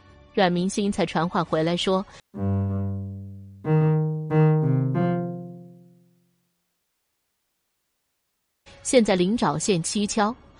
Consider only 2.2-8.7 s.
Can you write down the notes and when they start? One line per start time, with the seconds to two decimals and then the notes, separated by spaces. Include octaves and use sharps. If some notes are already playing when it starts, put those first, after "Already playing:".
2.36 G2
3.65 D#3
4.31 D#3
4.62 C3
4.95 F3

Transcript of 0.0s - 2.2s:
阮明星才传话回来说，